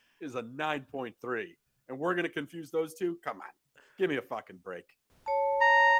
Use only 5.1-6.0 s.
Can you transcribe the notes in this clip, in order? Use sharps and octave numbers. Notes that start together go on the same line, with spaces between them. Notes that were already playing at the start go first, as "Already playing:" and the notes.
C#5 A5
A#5